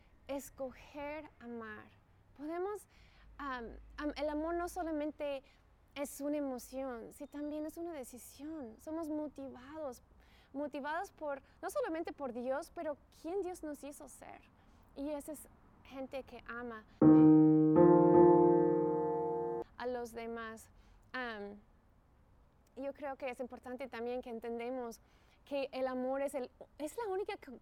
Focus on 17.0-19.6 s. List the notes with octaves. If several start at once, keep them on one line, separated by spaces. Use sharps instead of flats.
D#3
F3
F3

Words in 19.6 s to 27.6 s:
a los demás. yo creo que es importante también que entendemos que el amor es, el, es la única